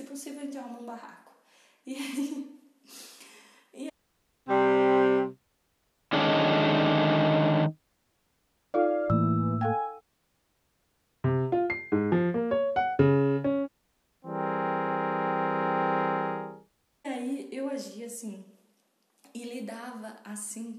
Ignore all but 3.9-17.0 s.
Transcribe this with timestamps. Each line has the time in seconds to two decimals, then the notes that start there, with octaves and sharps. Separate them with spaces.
4.48 C3 G3 C4
6.13 D3 D#3 G#3 C#4 D4
8.74 D#4 F4 A4 D5 F5
9.10 A2 E3 A3 A#3 E6
9.61 A4 F5 G5 G#5
11.24 C3
11.52 F4
11.70 C7
11.92 G#2
12.12 F3
12.34 A#3
12.51 C#5
12.76 F#5
12.99 C#3
13.44 C#4
14.25 E3 G3 C4 G#4 A#4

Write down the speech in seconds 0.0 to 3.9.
possível, a gente arruma um barraco. E aí, e